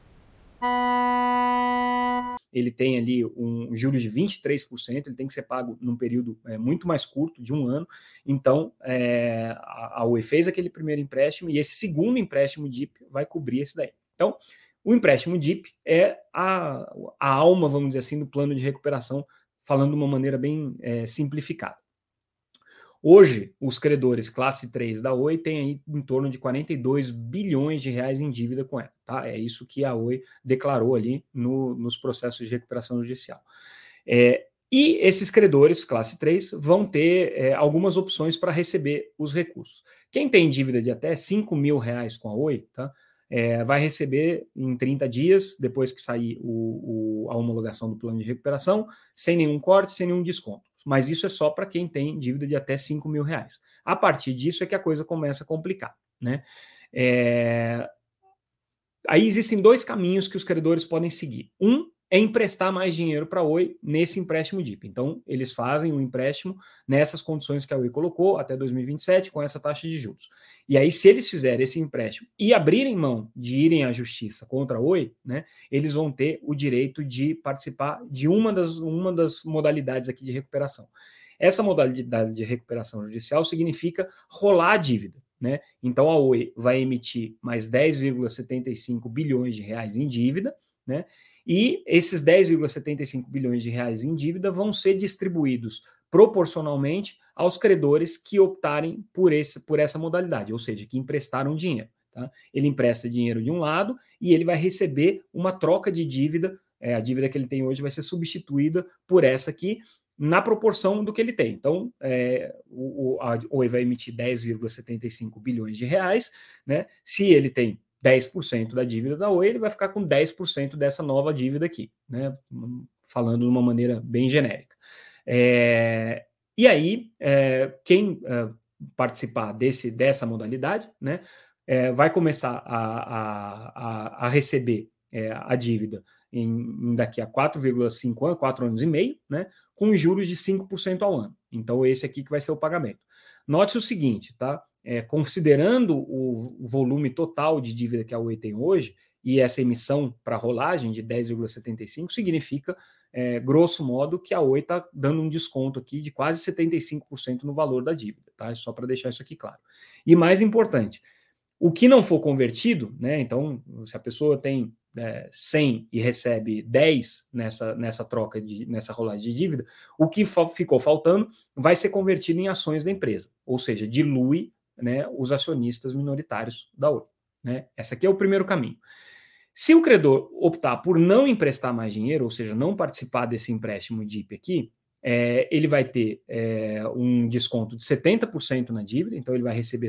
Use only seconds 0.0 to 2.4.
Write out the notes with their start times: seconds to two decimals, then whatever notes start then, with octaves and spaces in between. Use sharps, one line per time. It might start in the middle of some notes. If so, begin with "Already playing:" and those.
0.62 B3 B5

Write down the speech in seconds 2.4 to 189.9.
ele tem ali um juros de 23%, ele tem que ser pago num período é, muito mais curto, de um ano. Então, é, a, a UE fez aquele primeiro empréstimo e esse segundo empréstimo DIP vai cobrir esse daí. Então, o empréstimo DIP é a, a alma, vamos dizer assim, do plano de recuperação, falando de uma maneira bem é, simplificada. Hoje, os credores classe 3 da Oi têm aí em torno de 42 bilhões de reais em dívida com ela. Tá? É isso que a Oi declarou ali no, nos processos de recuperação judicial. É, e esses credores, classe 3, vão ter é, algumas opções para receber os recursos. Quem tem dívida de até 5 mil reais com a Oi, tá? é, vai receber em 30 dias, depois que sair o, o, a homologação do plano de recuperação, sem nenhum corte, sem nenhum desconto. Mas isso é só para quem tem dívida de até 5 mil reais. A partir disso é que a coisa começa a complicar. Né? É... Aí existem dois caminhos que os credores podem seguir. Um é emprestar mais dinheiro para a Oi nesse empréstimo DIP. Então, eles fazem um empréstimo nessas condições que a Oi colocou até 2027, com essa taxa de juros. E aí, se eles fizerem esse empréstimo e abrirem mão de irem à justiça contra a Oi, né, eles vão ter o direito de participar de uma das, uma das modalidades aqui de recuperação. Essa modalidade de recuperação judicial significa rolar a dívida. Né? Então a Oi vai emitir mais 10,75 bilhões de reais em dívida, né? E esses 10,75 bilhões de reais em dívida vão ser distribuídos proporcionalmente aos credores que optarem por, esse, por essa modalidade, ou seja, que emprestaram dinheiro. Tá? Ele empresta dinheiro de um lado e ele vai receber uma troca de dívida. É, a dívida que ele tem hoje vai ser substituída por essa aqui, na proporção do que ele tem. Então, é, o, o, a Oi vai emitir 10,75 bilhões de reais, né? Se ele tem 10% da dívida da Oi, ele vai ficar com 10% dessa nova dívida aqui, né? Falando de uma maneira bem genérica. É, e aí, é, quem é, participar desse, dessa modalidade, né, é, vai começar a, a, a, receber é, a dívida em, em daqui a 4,5 anos, 4 anos e meio, né, com juros de 5% ao ano. Então, esse aqui que vai ser o pagamento. Note o seguinte, tá? É, considerando o volume total de dívida que a Oi tem hoje, e essa emissão para rolagem de 10,75 significa, é, grosso modo, que a Oi está dando um desconto aqui de quase 75% no valor da dívida, tá? Só para deixar isso aqui claro. E mais importante, o que não for convertido, né? Então, se a pessoa tem é, 100 e recebe 10 nessa, nessa troca, de, nessa rolagem de dívida, o que ficou faltando vai ser convertido em ações da empresa, ou seja, dilui né, os acionistas minoritários da Oi. Né? Esse aqui é o primeiro caminho. Se o credor optar por não emprestar mais dinheiro, ou seja, não participar desse empréstimo DIP aqui, é, ele vai ter é, um desconto de 70% na dívida, então ele vai receber